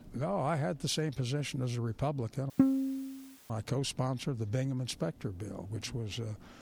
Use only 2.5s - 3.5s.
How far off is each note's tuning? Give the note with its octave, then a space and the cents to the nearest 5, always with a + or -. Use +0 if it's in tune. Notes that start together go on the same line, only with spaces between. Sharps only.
C4 +40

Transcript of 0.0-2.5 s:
No, I had the same position as a Republican.